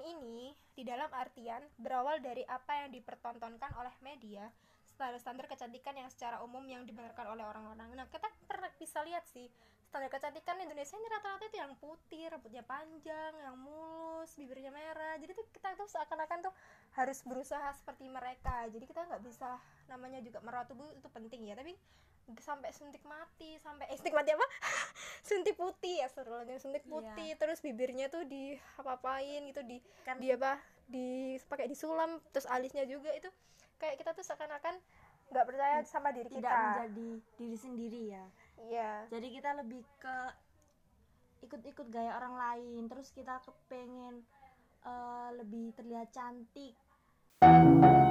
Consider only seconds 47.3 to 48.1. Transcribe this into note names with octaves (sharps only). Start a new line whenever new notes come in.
E2 F#5
C#3 E3
C#2 F#5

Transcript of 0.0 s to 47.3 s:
ini di dalam artian berawal dari apa yang dipertontonkan oleh media standar-standar kecantikan yang secara umum yang dibenarkan oleh orang-orang. Nah kita pernah bisa lihat sih standar kecantikan Indonesia ini rata-rata itu yang putih rambutnya panjang yang mulus bibirnya merah. Jadi tuh kita tuh seakan-akan tuh harus berusaha seperti mereka. Jadi kita nggak bisa namanya juga merawat tubuh itu penting ya. Tapi sampai suntik mati sampai eh suntik mati apa? Suntik putih ya seru suntik putih. Yeah. terus bibirnya tuh di apa-apain gitu di kan di apa di pakai disulam terus alisnya juga itu kayak kita tuh seakan-akan nggak percaya sama diri tidak kita. menjadi diri sendiri ya. Iya. Jadi kita lebih ke ikut-ikut gaya orang lain. Terus kita kepengen uh, lebih terlihat cantik.